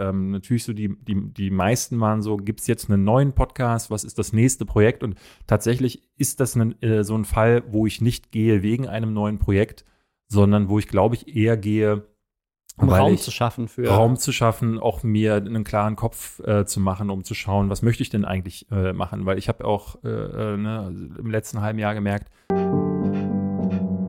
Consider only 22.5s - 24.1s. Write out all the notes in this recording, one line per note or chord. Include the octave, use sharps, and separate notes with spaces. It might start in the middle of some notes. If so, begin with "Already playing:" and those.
Already playing: F#2 G4
D3
G2
G2
F#2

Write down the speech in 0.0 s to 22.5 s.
Ähm, natürlich so die, die, die meisten waren so, gibt es jetzt einen neuen Podcast? Was ist das nächste Projekt? Und tatsächlich ist das ein, äh, so ein Fall, wo ich nicht gehe wegen einem neuen Projekt, sondern wo ich, glaube ich, eher gehe, um Raum zu schaffen für. Raum zu schaffen, auch mir einen klaren Kopf äh, zu machen, um zu schauen, was möchte ich denn eigentlich äh, machen? Weil ich habe auch äh, äh, ne, im letzten halben Jahr gemerkt,